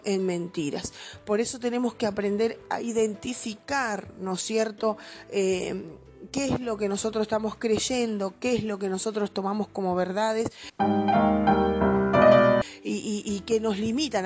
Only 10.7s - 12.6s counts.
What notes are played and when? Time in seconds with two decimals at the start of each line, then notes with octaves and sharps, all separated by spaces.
10.79 G#2 G3 G5
11.08 G5
11.13 D#2 D#3 G#3 F5
11.47 D#2 D#3 G3 G5
11.81 C2 C3 G3
12.13 C2 B2 G#3 D5
12.22 D#5
12.31 D5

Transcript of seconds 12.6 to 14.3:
y, y, que nos limitan.